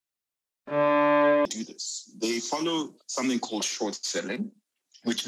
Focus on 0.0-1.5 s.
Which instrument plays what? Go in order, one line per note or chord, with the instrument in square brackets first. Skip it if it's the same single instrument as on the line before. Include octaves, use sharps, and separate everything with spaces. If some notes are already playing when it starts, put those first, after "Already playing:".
[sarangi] D3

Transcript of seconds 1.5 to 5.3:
do this? They follow something called short selling, which